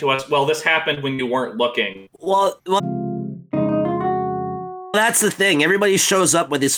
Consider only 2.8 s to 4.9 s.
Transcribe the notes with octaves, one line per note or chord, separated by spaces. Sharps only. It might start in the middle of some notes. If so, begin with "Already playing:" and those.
Already playing: C#2 C3 F3 F4
F2 C#3 G#3 D#4
D#4
F4
F#4